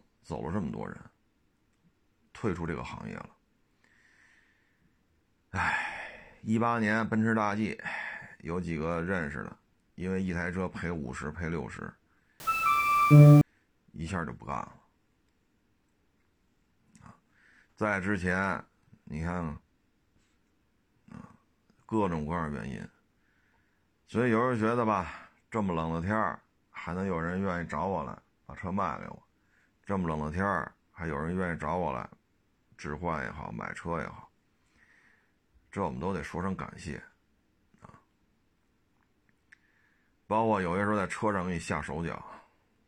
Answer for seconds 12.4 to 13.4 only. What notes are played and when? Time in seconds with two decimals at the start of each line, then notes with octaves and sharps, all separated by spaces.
12.47 E6
12.66 D6
13.11 D3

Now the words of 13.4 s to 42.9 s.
一下就不干了。啊，在之前，你看，啊，各种各样原因，所以有人觉得吧，这么冷的天儿，还能有人愿意找我来把车卖给我；这么冷的天儿，还有人愿意找我来置换也好，买车也好，这我们都得说声感谢。啊包括有些时候在车上给你下手脚，